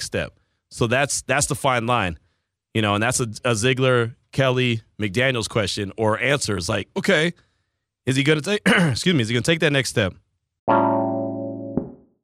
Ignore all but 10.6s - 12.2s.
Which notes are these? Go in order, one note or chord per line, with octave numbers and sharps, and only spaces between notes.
A2 G3 C#4 F4 D5 A#5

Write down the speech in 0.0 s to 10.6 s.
step. So that's that's the fine line, you know, and that's a, a Ziegler Kelly McDaniel's question or answer is like, okay, is he going to take? excuse me, is he going to take that next step?